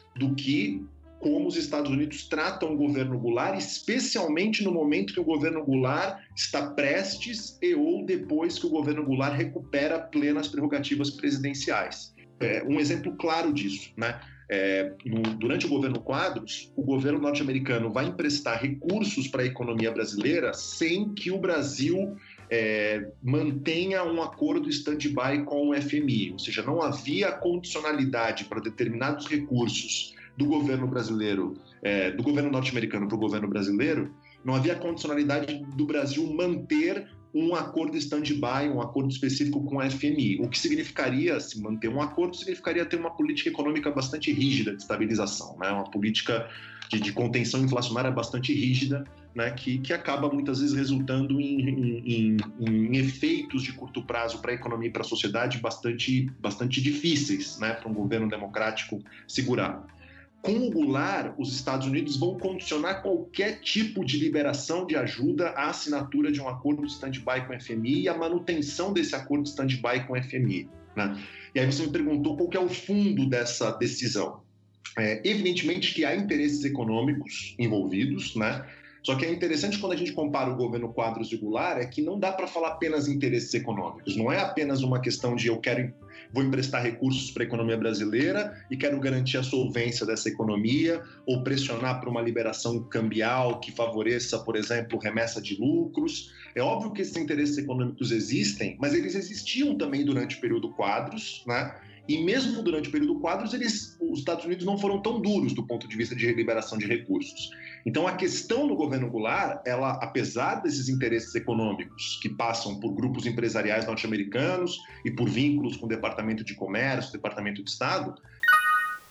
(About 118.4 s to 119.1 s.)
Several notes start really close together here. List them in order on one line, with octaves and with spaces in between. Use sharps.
A#6 F#6 D#6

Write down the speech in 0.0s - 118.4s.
do que como os Estados Unidos tratam o governo Goulart, especialmente no momento que o governo Goulart está prestes e ou depois que o governo Goulart recupera plenas prerrogativas presidenciais. É, um exemplo claro disso, né? É, no, durante o governo Quadros, o governo norte-americano vai emprestar recursos para a economia brasileira sem que o Brasil é, mantenha um acordo stand-by com o FMI, ou seja, não havia condicionalidade para determinados recursos do governo brasileiro, é, do governo norte-americano para o governo brasileiro, não havia condicionalidade do Brasil manter um acordo stand-by, um acordo específico com a FMI. O que significaria, se manter um acordo, significaria ter uma política econômica bastante rígida de estabilização, né? uma política de, de contenção inflacionária bastante rígida, né? que, que acaba muitas vezes resultando em, em, em, efeitos de curto prazo para a economia e para a sociedade bastante, bastante difíceis né? para um governo democrático segurar. Goulart, os Estados Unidos vão condicionar qualquer tipo de liberação de ajuda à assinatura de um acordo de stand-by com o FMI e à manutenção desse acordo de stand-by com o FMI. Né? E aí você me perguntou qual é o fundo dessa decisão. É, evidentemente que há interesses econômicos envolvidos, né? Só que é interessante quando a gente compara o governo Quadros e Goulart é que não dá para falar apenas interesses econômicos. Não é apenas uma questão de eu quero vou emprestar recursos para a economia brasileira e quero garantir a solvência dessa economia ou pressionar para uma liberação cambial que favoreça, por exemplo, remessa de lucros. É óbvio que esses interesses econômicos existem, mas eles existiam também durante o período Quadros, né? E mesmo durante o período Quadros, eles, os Estados Unidos não foram tão duros do ponto de vista de liberação de recursos. Então, a questão no governo Goulart, ela, apesar desses interesses econômicos que passam por grupos empresariais norte-americanos e por vínculos com o Departamento de Comércio, Departamento de Estado,